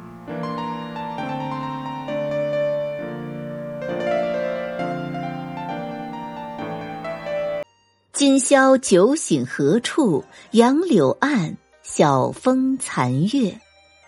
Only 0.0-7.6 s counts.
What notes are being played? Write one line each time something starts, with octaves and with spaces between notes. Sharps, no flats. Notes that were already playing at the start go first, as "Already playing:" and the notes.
Already playing: A#2 F3 A3
E3 A#3 D4
C6
A#5
A5
D3 A3 C4 G5
A5
A#5
C6
A#5
A#5
D3 A3 D4 D5
D5
D5
D3 F3 A#3
C5
A2 F3 A#3 D4 D5
D5
F5
E5
D5
C5
D5
D3 F3 C4 F5
F5
G5
A5
E3 A#3 D4 G5
G5
A#5
A5
A2 E3 A3 D4 G5
G5
E5
D5